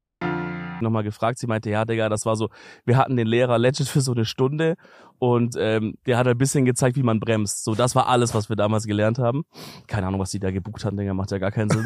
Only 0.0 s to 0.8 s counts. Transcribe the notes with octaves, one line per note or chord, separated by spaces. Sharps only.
F2 D3 F3 F4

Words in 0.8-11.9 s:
nochmal gefragt, sie meinte, ja Digga, das war so, wir hatten den Lehrer legit für so eine Stunde und ähm, der hat ein bisschen gezeigt, wie man bremst. So, das war alles, was wir damals gelernt haben. Keine Ahnung, was die da gebucht haben, Digga, macht ja gar keinen Sinn.